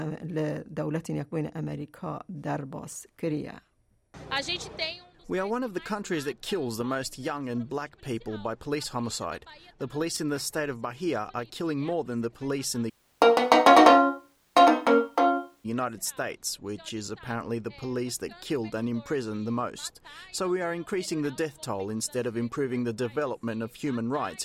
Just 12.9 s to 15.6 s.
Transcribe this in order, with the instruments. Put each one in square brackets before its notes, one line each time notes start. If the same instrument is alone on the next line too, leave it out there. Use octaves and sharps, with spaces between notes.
[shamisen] A#3
B3
B3 D#4
C#4 F4
D#4 F#4
C#4 F4
C#4 F4
B3 D#4
A#3 C#4
C#4 F4